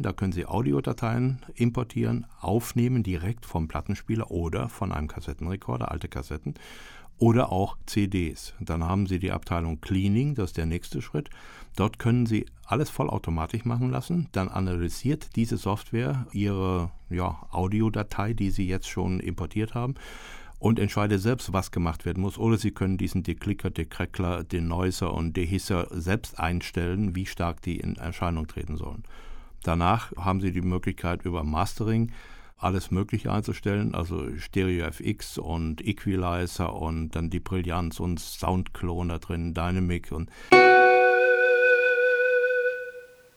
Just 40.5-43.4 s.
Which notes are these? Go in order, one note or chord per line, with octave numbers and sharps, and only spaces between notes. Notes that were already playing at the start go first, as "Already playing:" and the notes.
F#4 B4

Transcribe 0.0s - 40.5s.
Da können Sie Audiodateien importieren, aufnehmen direkt vom Plattenspieler oder von einem Kassettenrekorder, alte Kassetten oder auch CDs. Dann haben Sie die Abteilung Cleaning, das ist der nächste Schritt. Dort können Sie alles vollautomatisch machen lassen. Dann analysiert diese Software Ihre ja, Audiodatei, die Sie jetzt schon importiert haben und entscheide selbst, was gemacht werden muss. Oder Sie können diesen Deklicker, Dekreckler, den Neuser und Dehisser selbst einstellen, wie stark die in Erscheinung treten sollen. Danach haben Sie die Möglichkeit über Mastering alles Mögliche einzustellen, also Stereo FX und Equalizer und dann die Brillanz und Soundclone da drin, Dynamic und